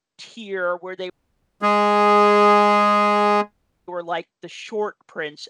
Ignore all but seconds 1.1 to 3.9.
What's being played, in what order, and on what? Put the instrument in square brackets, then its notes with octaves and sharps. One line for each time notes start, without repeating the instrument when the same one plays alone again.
[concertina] G#3 G#4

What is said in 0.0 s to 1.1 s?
tier where they